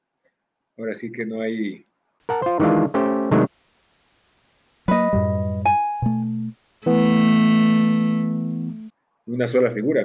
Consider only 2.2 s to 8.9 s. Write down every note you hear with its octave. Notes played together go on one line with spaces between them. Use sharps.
A#4 F#5 A5
F4 C5
D#3 E3 G#3 D4 F4
A3 C#4 G4 C5
C3 D#3 F#3 G#3 A3 D4
F#3 A#3 B4 D#5
F#2 A2 G3
G#5
B2 A3
E3 A3 B3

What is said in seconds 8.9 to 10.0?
una sola figura.